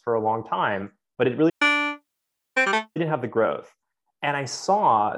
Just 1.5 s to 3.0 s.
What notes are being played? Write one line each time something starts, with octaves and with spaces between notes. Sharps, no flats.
D4
C4
G3
A3